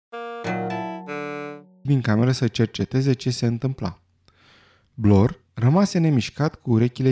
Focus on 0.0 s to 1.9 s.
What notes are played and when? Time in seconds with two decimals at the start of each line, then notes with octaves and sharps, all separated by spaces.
0.13 A#3
0.44 A#2 D#3 F#3
0.70 E4 A5
1.08 D3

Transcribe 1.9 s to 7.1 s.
din cameră să cerceteze ce se întâmpla. Blor rămase nemișcat cu urechile